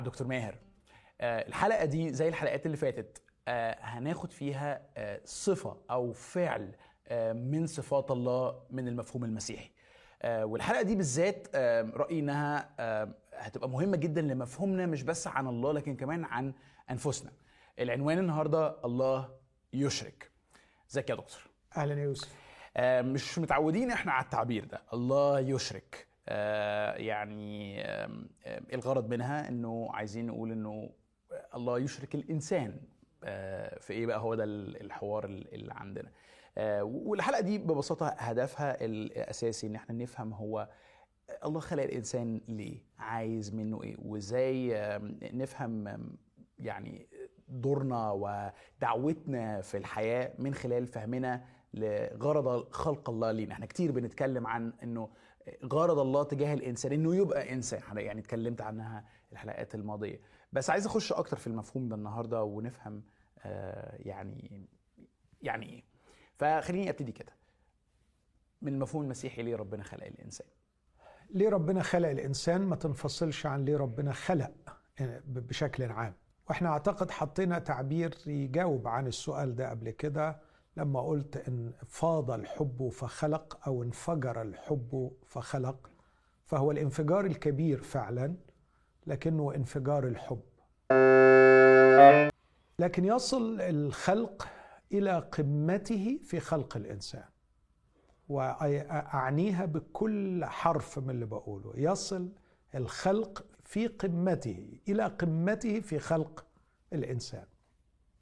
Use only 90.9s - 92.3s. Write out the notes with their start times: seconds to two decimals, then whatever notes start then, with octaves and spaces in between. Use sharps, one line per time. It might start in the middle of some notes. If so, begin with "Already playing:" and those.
Already playing: C3
91.98 C#3
92.10 D3